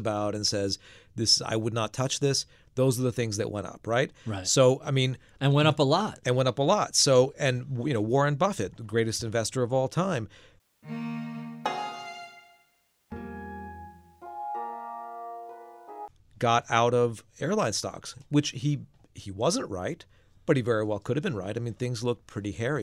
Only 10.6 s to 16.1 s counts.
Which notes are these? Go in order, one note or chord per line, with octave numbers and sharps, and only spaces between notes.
D#3 A#3
F#4 G#4 F5
E2 F3 G3 A#3 G#5
F4 G#5
A#3 F4 E5 A#5
B4
D#4 G#4 E5